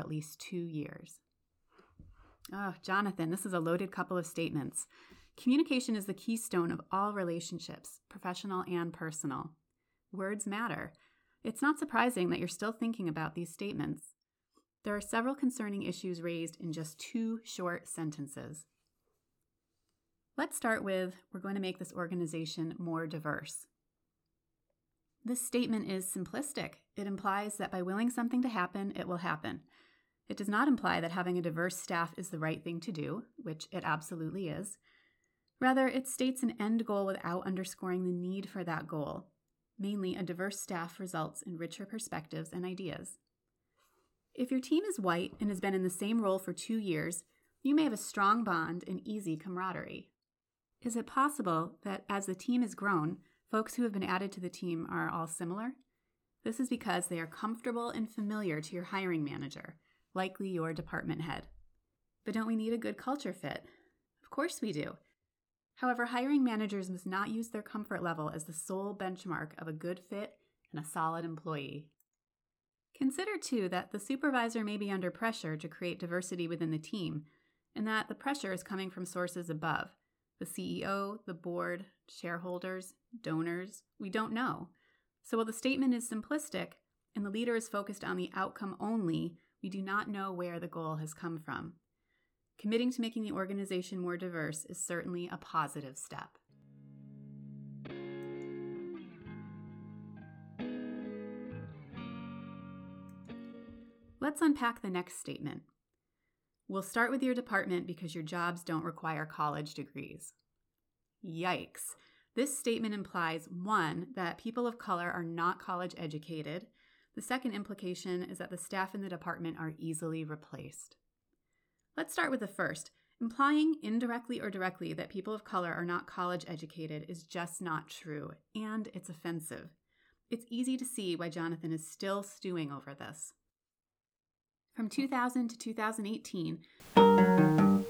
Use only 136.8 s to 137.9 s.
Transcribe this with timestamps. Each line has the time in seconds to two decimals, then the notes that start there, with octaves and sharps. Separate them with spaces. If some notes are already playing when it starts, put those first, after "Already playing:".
136.97 G2 A#4
137.18 F#3
137.38 D#3
137.58 G2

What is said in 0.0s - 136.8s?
at least two years. Oh, Jonathan, this is a loaded couple of statements. Communication is the keystone of all relationships, professional and personal. Words matter. It's not surprising that you're still thinking about these statements. There are several concerning issues raised in just two short sentences. Let's start with We're going to make this organization more diverse. This statement is simplistic. It implies that by willing something to happen, it will happen. It does not imply that having a diverse staff is the right thing to do, which it absolutely is. Rather, it states an end goal without underscoring the need for that goal. Mainly, a diverse staff results in richer perspectives and ideas. If your team is white and has been in the same role for two years, you may have a strong bond and easy camaraderie. Is it possible that as the team has grown, folks who have been added to the team are all similar? This is because they are comfortable and familiar to your hiring manager likely your department head. But don't we need a good culture fit? Of course we do. However, hiring managers must not use their comfort level as the sole benchmark of a good fit and a solid employee. Consider, too, that the supervisor may be under pressure to create diversity within the team, and that the pressure is coming from sources above the CEO, the board, shareholders, donors. We don't know. So while the statement is simplistic and the leader is focused on the outcome only, we do not know where the goal has come from. Committing to making the organization more diverse is certainly a positive step. Let's unpack the next statement. We'll start with your department because your jobs don't require college degrees. Yikes. This statement implies one, that people of color are not college educated, the second implication is that the staff in the department are easily replaced. Let's start with the first. Implying indirectly or directly that people of color are not college educated is just not true, and it's offensive. It's easy to see why Jonathan is still stewing over this. From 2000 to 2018,